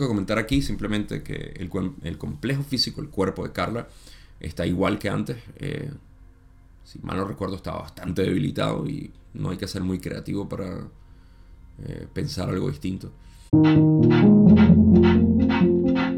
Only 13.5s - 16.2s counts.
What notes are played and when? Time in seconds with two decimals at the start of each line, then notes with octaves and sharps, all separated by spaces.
13.53 D#3
13.75 D#3
13.99 A#2
14.22 G#3
14.45 F1
14.69 F1
14.91 F3
15.14 A#3
15.37 C4
15.60 F3
15.83 C4